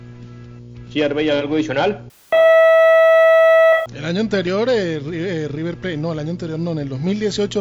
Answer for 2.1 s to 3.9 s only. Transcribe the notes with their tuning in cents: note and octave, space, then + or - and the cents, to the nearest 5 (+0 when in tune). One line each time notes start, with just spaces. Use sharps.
E5 -20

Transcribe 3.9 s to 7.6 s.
El año anterior, eh, eh, River Plate, no, el año anterior no, en el 2018